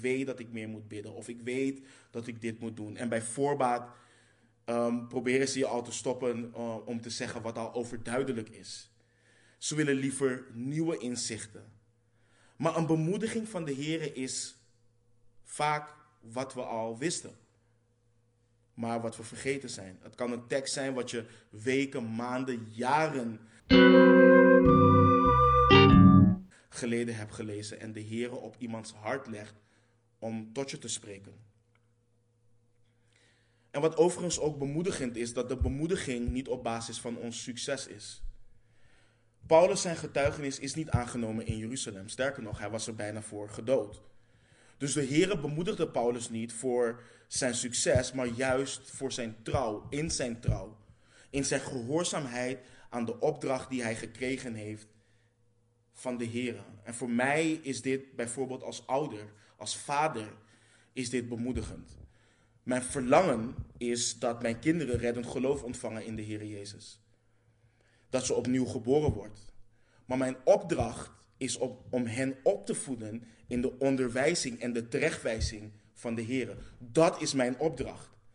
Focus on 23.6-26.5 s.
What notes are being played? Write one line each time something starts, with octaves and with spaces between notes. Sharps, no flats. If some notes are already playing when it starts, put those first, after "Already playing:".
F#3 G3 C4 B4
B4 C5
G2 D#3 D6
C2
G2 C#3 G4 G#4 A#4
D#1 G#2 F#3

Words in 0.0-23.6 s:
weet dat ik meer moet bidden, of ik weet dat ik dit moet doen. En bij voorbaat um, proberen ze je al te stoppen uh, om te zeggen wat al overduidelijk is. Ze willen liever nieuwe inzichten. Maar een bemoediging van de Heer is vaak wat we al wisten. Maar wat we vergeten zijn. Het kan een tekst zijn wat je weken, maanden, jaren